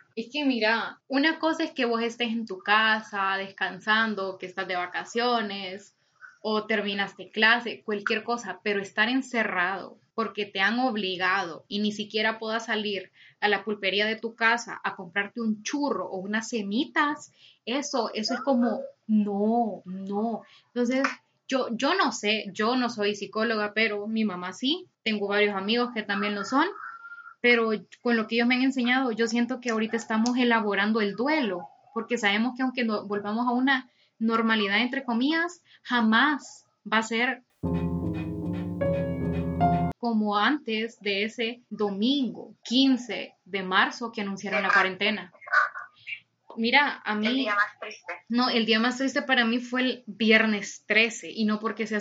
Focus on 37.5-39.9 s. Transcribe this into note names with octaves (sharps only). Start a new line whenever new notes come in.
E2 C3 F3
G#2 E3
G2 F3
F2 C3 E3 C#5
E2 C3 F3
E2 C3 F3 F5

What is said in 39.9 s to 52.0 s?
como antes de ese domingo 15 de marzo que anunciaron la cuarentena. Mira, a El mí... día más triste. No, el día más triste para mí fue el viernes 13 y no porque sea